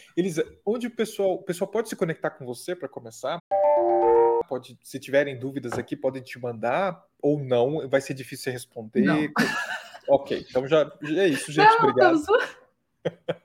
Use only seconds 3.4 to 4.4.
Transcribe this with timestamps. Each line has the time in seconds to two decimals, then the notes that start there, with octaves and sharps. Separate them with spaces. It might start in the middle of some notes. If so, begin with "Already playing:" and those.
3.51 D5 G5
3.64 A5
3.77 F4 F5
3.89 G5
4.02 A#4 A5
4.15 A#5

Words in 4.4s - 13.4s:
Pode, se tiverem dúvidas aqui, podem te mandar ou não, vai ser difícil responder. Não. Ok, então já, já é isso, gente. Não, obrigado.